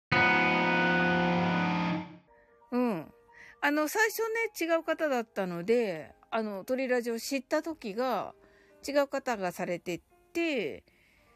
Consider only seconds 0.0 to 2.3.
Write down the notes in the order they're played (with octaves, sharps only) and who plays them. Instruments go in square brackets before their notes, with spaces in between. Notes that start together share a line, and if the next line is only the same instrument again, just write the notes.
[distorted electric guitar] F3 D#4 [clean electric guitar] B3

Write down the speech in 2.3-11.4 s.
うん。あの、最初ね、違う方だったので、あの、トリラジを知った時が、違う方がされてて、